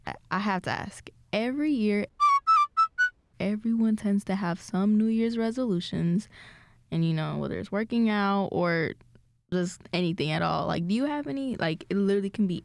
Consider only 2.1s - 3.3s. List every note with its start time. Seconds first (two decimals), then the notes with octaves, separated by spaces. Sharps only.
2.20 D6
2.29 C#6
2.47 E6
2.57 D6
2.77 E6
2.99 F#6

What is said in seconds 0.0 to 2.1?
I have to ask every year,